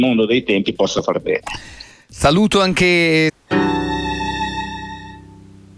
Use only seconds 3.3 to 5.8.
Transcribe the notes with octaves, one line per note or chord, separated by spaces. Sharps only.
C2 G2 E3 F#3 A5 A#6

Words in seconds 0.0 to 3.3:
mondo dei tempi possa far bene. Saluto anche